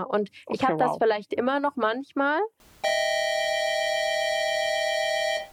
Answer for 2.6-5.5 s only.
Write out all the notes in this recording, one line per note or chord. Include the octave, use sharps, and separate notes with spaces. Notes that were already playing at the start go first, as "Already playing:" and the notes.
D#5 E5 G5